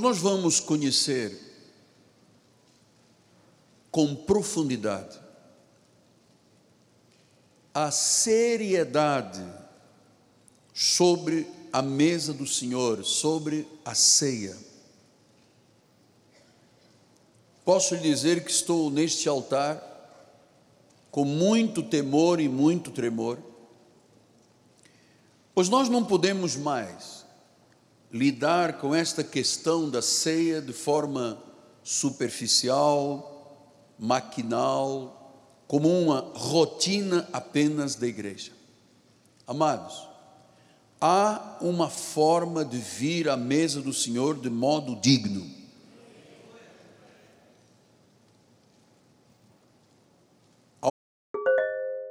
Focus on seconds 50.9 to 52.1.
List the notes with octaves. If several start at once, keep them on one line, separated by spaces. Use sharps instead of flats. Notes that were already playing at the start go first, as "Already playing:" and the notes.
G#4
C5
D#5